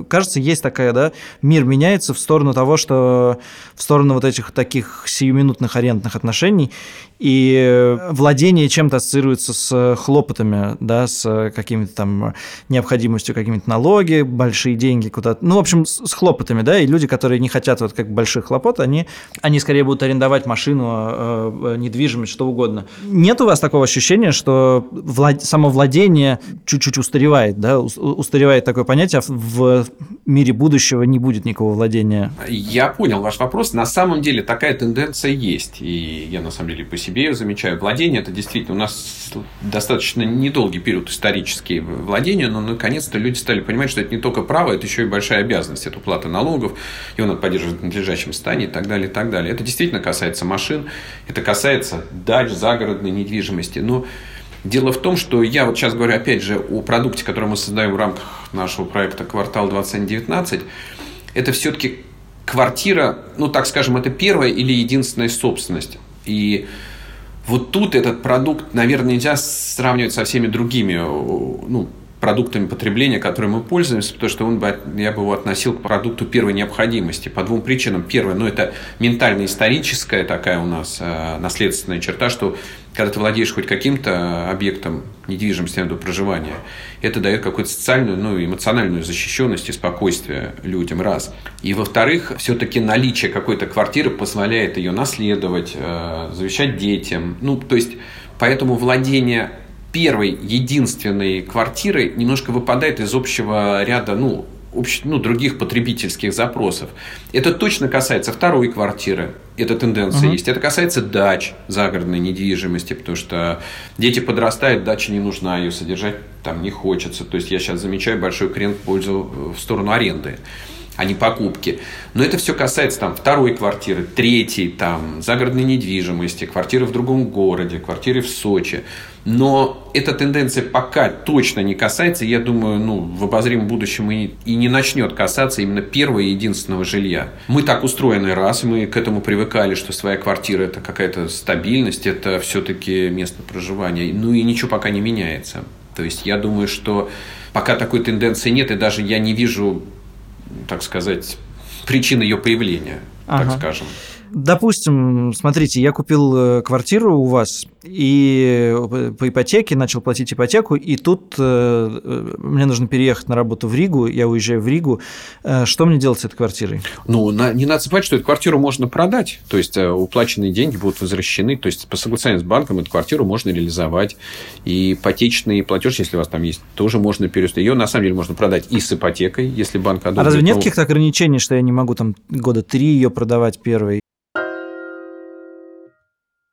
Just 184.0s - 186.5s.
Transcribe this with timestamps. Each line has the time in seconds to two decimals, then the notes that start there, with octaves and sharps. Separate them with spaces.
184.35 E4 F#4 C5 D#5 F6 G6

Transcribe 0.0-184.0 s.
Кажется, есть такая, да, мир меняется в сторону того, что в сторону вот этих таких сиюминутных арендных отношений, и владение чем-то ассоциируется с хлопотами, да, с какими-то там необходимостью, какими-то налоги, большие деньги куда-то. Ну, в общем, с хлопотами, да, и люди, которые не хотят вот как больших хлопот, они, они скорее будут арендовать машину, недвижимость, что угодно. Нет у вас такого ощущения, что что влад... самовладение чуть-чуть устаревает, да, устаревает такое понятие, а в мире будущего не будет никакого владения. Я понял ваш вопрос. На самом деле такая тенденция есть, и я на самом деле по себе ее замечаю. Владение это действительно у нас достаточно недолгий период исторический владения, но наконец-то люди стали понимать, что это не только право, это еще и большая обязанность, это уплата налогов, его надо поддерживать в надлежащем состоянии и так далее, и так далее. Это действительно касается машин, это касается дач, загородной недвижимости, но Дело в том, что я вот сейчас говорю опять же о продукте, который мы создаем в рамках нашего проекта «Квартал 2019». Это все-таки квартира, ну так скажем, это первая или единственная собственность. И вот тут этот продукт, наверное, нельзя сравнивать со всеми другими ну, продуктами потребления, которыми мы пользуемся, потому что он бы, я бы его относил к продукту первой необходимости по двум причинам. Первое, ну, это ментально-историческая такая у нас э, наследственная черта, что когда ты владеешь хоть каким-то объектом недвижимости до проживания, это дает какую-то социальную, ну, эмоциональную защищенность и спокойствие людям, раз. И, во-вторых, все-таки наличие какой-то квартиры позволяет ее наследовать, э, завещать детям. Ну, то есть, поэтому владение первой единственной квартиры немножко выпадает из общего ряда, ну, общ... ну, других потребительских запросов. Это точно касается второй квартиры. Эта тенденция uh-huh. есть. Это касается дач загородной недвижимости, потому что дети подрастают, дача не нужна, ее содержать там не хочется. То есть я сейчас замечаю большой крен в пользу в сторону аренды а не покупки. Но это все касается там второй квартиры, третьей, там, загородной недвижимости, квартиры в другом городе, квартиры в Сочи. Но эта тенденция пока точно не касается, я думаю, ну, в обозримом будущем и, и не начнет касаться именно первого и единственного жилья. Мы так устроены раз, мы к этому привыкали, что своя квартира– это какая-то стабильность, это все-таки место проживания. Ну и ничего пока не меняется. То есть я думаю, что пока такой тенденции нет, и даже я не вижу, так сказать, причин ее появления, ага. так скажем. Допустим, смотрите, я купил э, квартиру у вас и э, по ипотеке начал платить ипотеку, и тут э, мне нужно переехать на работу в Ригу, я уезжаю в Ригу. Что мне делать с этой квартирой? Ну, не надо забывать, что эту квартиру можно продать, то есть уплаченные деньги будут возвращены, то есть по соглашению с банком эту квартиру можно реализовать, и ипотечный платеж, если у вас там есть, тоже можно перевести. Ее на самом деле можно продать и с ипотекой, если банк одобрит. А разве нет каких-то ограничений, что я не могу там года три ее продавать первой